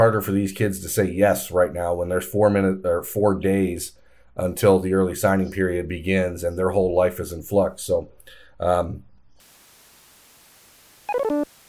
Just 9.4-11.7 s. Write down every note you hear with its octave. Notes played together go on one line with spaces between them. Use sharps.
G#5
B4
C#5
A4
D4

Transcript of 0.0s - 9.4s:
harder for these kids to say yes right now when there's four minutes or four days until the early signing period begins and their whole life is in flux. So, um,